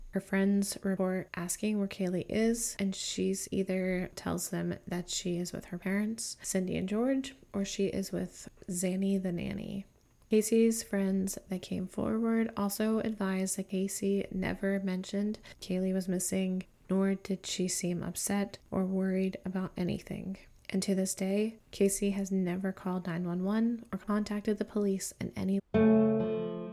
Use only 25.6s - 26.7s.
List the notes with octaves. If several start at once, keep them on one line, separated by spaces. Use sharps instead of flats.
C#3 A3
F3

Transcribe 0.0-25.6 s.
Her friends report asking where Caylee is, and she's either tells them that she is with her parents, Cindy and George, or she is with Zanny the nanny. Casey's friends that came forward also advised that Casey never mentioned Caylee was missing, nor did she seem upset or worried about anything. And to this day, Casey has never called 911 or contacted the police in any